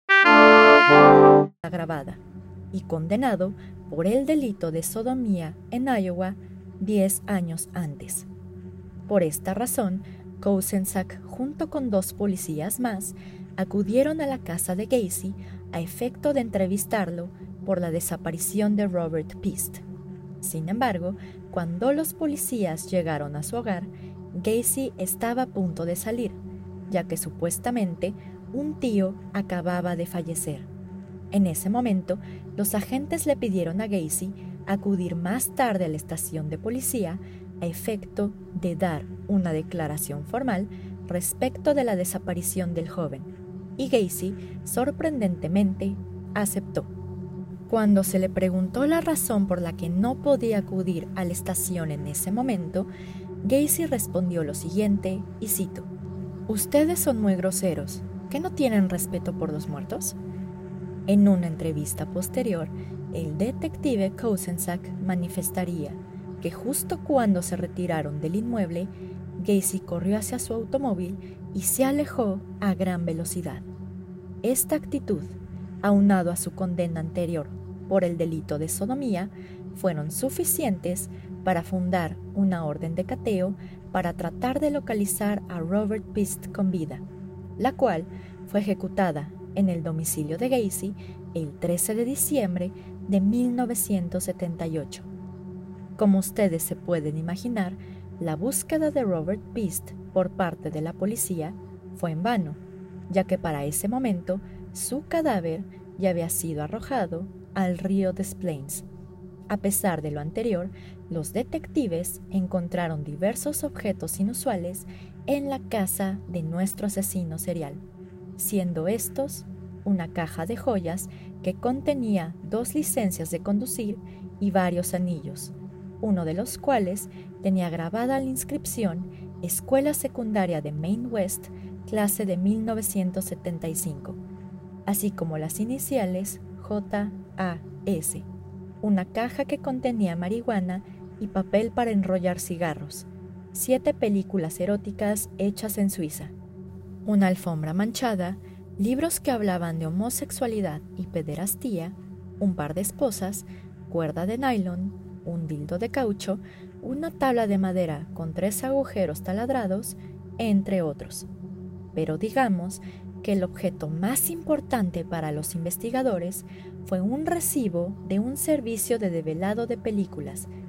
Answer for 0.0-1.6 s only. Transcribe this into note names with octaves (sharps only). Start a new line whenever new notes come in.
G4
A3 D4 F4 A4
D3 G3 C4 G4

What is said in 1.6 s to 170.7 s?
agravada y condenado por el delito de sodomía en Iowa 10 años antes. Por esta razón, Kosenczak, junto con dos policías más, acudieron a la casa de Gacy a efecto de entrevistarlo por la desaparición de Robert Pist. Sin embargo, cuando los policías llegaron a su hogar, Gacy estaba a punto de salir, ya que supuestamente un tío acababa de fallecer. En ese momento, los agentes le pidieron a Gacy acudir más tarde a la estación de policía a efecto de dar una declaración formal respecto de la desaparición del joven, y Gacy, sorprendentemente, aceptó. Cuando se le preguntó la razón por la que no podía acudir a la estación en ese momento, Gacy respondió lo siguiente, y cito, Ustedes son muy groseros, ¿que no tienen respeto por los muertos? En una entrevista posterior, el detective Kosenczak manifestaría que justo cuando se retiraron del inmueble, Gacy corrió hacia su automóvil y se alejó a gran velocidad. Esta actitud, aunado a su condena anterior por el delito de sodomía fueron suficientes para fundar una orden de cateo para tratar de localizar a Robert Pist con vida, la cual fue ejecutada en el domicilio de Gacy el 13 de diciembre de 1978. Como ustedes se pueden imaginar, la búsqueda de Robert Pist por parte de la policía fue en vano, ya que para ese momento su cadáver ya había sido arrojado al río Des Plaines. A pesar de lo anterior, los detectives encontraron diversos objetos inusuales en la casa de nuestro asesino serial, siendo estos una caja de joyas que contenía dos licencias de conducir y varios anillos, uno de los cuales tenía grabada la inscripción Escuela Secundaria de Maine West, clase de 1975, así como las iniciales J. AS, una caja que contenía marihuana y papel para enrollar cigarros, siete películas eróticas hechas en Suiza, una alfombra manchada, libros que hablaban de homosexualidad y pederastía, un par de esposas, cuerda de nylon, un dildo de caucho, una tabla de madera con tres agujeros taladrados, entre otros. Pero digamos que el objeto más importante para los investigadores fue un recibo de un servicio de develado de películas